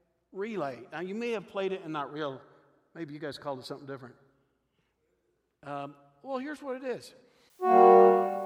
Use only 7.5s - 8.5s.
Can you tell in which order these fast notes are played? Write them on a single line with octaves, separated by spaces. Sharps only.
F#4 A#3 G3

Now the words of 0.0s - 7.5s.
relay. Now, you may have played it and not real. Maybe you guys called it something different. Um, well, here's what it is.